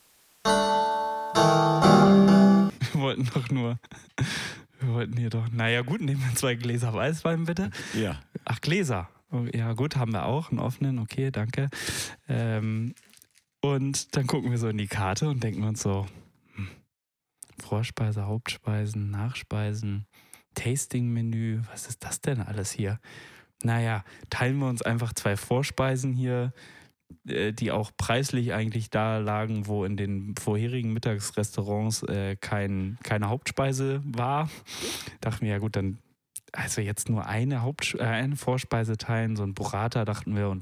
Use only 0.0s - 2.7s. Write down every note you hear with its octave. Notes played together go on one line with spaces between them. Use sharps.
A3 D4 B5
D#3 E3 A3 E4
C2 F#2 A#2 D#3 E3 E4
C2
C2 E3